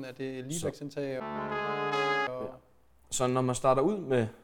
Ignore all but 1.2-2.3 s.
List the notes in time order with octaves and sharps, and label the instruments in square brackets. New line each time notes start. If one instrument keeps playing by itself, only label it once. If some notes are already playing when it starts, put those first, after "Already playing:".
Already playing: [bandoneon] D2 [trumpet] A3
[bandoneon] G#3
[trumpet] G#4
[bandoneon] D3
[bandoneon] C#4 [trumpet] G#4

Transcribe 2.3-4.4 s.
Og... Ja. Så når man starter ud med,